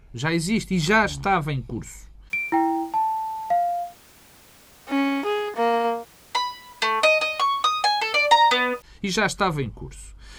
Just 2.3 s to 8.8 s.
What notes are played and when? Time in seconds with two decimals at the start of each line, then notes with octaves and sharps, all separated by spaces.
2.33 D7
2.52 E4 G5
2.94 A5
3.50 F5
4.89 C#4
5.25 G#4
5.56 A#3
6.35 B5
6.82 A3
7.03 D#5
7.21 D#5
7.40 C#6
7.64 D#6
7.84 G#5
8.01 A4
8.14 D5
8.31 A#5
8.51 B3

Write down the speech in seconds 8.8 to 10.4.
E já estava em curso.